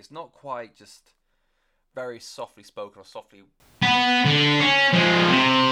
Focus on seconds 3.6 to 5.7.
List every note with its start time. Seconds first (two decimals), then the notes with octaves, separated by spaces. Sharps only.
3.82 B3
4.25 D3
4.60 C#4
4.93 F3 G#3
5.30 C3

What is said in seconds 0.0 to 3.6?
It's not quite just very softly spoken or softly